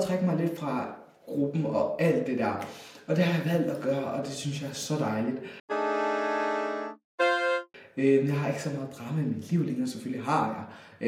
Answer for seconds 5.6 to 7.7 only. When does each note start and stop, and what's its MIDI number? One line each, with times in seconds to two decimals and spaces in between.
5.71 6.89 57
5.71 6.89 62
5.71 6.89 63
5.71 6.89 68
7.19 7.57 65
7.19 7.57 72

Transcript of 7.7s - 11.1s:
Øh, jeg har ikke så meget drama i mit liv længere, selvfølgelig har jeg.